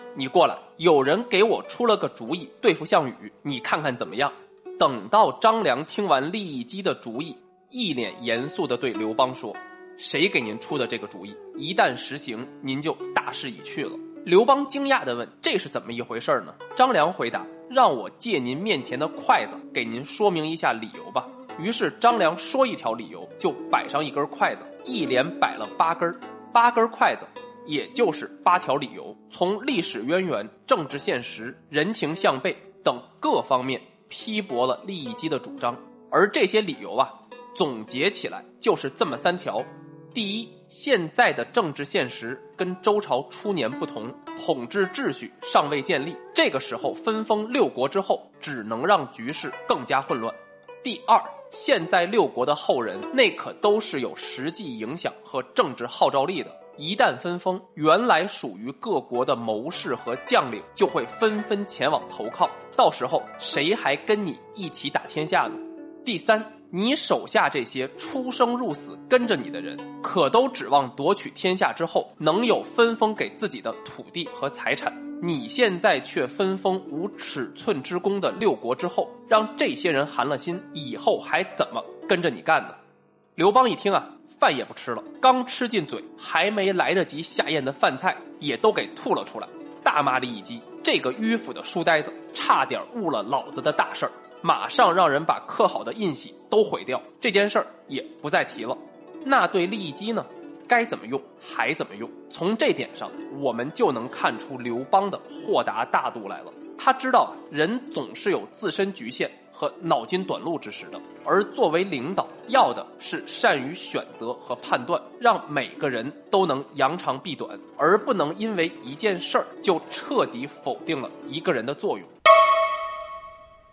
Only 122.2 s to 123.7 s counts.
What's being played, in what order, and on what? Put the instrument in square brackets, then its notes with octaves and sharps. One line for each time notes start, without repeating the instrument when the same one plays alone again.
[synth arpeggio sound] D#5 E5 C#6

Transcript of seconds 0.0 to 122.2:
你过来，有人给我出了个主意，对付项羽，你看看怎么样？”等到张良听完利益基的主意。一脸严肃地对刘邦说：“谁给您出的这个主意？一旦实行，您就大势已去了。”刘邦惊讶地问：“这是怎么一回事呢？”张良回答：“让我借您面前的筷子，给您说明一下理由吧。”于是张良说一条理由，就摆上一根筷子，一连摆了八根八根筷子，也就是八条理由，从历史渊源、政治现实、人情向背等各方面批驳了利益基的主张。而这些理由啊。总结起来就是这么三条：第一，现在的政治现实跟周朝初年不同，统治秩序尚未建立，这个时候分封六国之后，只能让局势更加混乱；第二，现在六国的后人那可都是有实际影响和政治号召力的，一旦分封，原来属于各国的谋士和将领就会纷纷前往投靠，到时候谁还跟你一起打天下呢？第三。你手下这些出生入死跟着你的人，可都指望夺取天下之后能有分封给自己的土地和财产。你现在却分封无尺寸之功的六国之后，让这些人寒了心，以后还怎么跟着你干呢？刘邦一听啊，饭也不吃了，刚吃进嘴，还没来得及下咽的饭菜也都给吐了出来，大骂了一基这个迂腐的书呆子，差点误了老子的大事儿。马上让人把刻好的印玺都毁掉，这件事儿也不再提了。那对利益机呢？该怎么用还怎么用？从这点上，我们就能看出刘邦的豁达大度来了。他知道人总是有自身局限和脑筋短路之时的，而作为领导，要的是善于选择和判断，让每个人都能扬长避短，而不能因为一件事儿就彻底否定了一个人的作用。